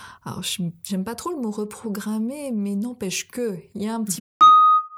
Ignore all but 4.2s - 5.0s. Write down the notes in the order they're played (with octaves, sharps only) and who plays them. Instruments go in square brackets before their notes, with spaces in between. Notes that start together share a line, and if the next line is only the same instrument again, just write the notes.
[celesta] D#6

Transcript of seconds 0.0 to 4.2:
alors j'aime pas trop le mot reprogrammer, mais n'empêche que il y a un petit